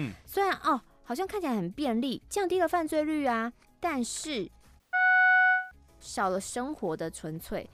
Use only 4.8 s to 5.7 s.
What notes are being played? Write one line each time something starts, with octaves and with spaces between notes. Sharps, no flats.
F#5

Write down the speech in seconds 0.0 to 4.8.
虽然哦，好像看起来很便利，降低了犯罪率啊，但是